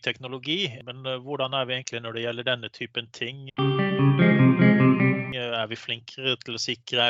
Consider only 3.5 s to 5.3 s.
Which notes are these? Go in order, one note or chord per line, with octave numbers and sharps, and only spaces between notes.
C#3 G4
G3
C#3
F3 G#3
C3
F3 G#3
C3
G3